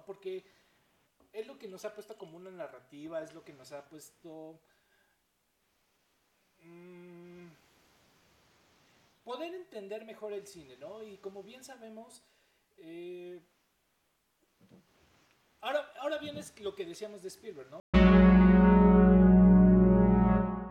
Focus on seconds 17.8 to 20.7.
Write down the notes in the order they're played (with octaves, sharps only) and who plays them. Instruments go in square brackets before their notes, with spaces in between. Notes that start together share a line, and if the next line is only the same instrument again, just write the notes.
[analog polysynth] A#1 F#3 G#3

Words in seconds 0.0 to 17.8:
Porque es lo que nos ha puesto como una narrativa, es lo que nos ha puesto... Mm, poder entender mejor el cine, ¿no? Y como bien sabemos, eh, ahora, ahora bien es lo que decíamos de Spielberg, ¿no?